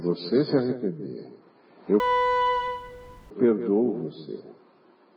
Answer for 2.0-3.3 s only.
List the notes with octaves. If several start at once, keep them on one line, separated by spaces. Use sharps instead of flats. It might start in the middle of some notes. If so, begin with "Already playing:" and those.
Already playing: B4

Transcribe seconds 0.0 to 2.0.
você se arrepender, eu